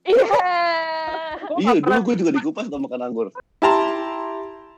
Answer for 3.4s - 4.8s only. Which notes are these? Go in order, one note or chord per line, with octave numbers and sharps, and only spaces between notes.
E4 G4 A5 A#5 C6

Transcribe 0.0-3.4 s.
iya. iya, dulu gue juga dikupas tuh makan anggur.